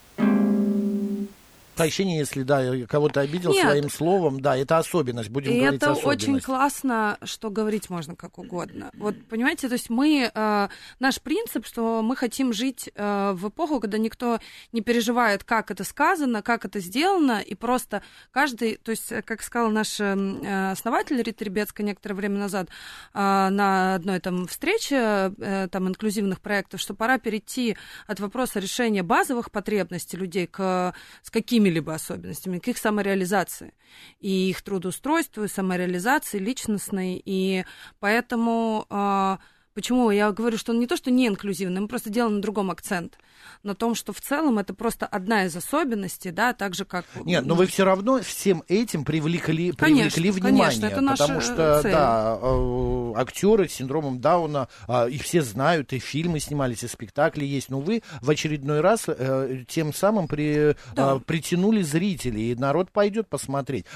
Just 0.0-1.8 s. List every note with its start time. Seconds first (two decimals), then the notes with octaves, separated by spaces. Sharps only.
0.18 G3 G#3 A#3 C4